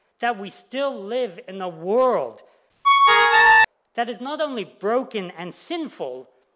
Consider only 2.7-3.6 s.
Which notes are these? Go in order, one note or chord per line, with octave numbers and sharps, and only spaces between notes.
C#6
G#4 A#4
A5 A#5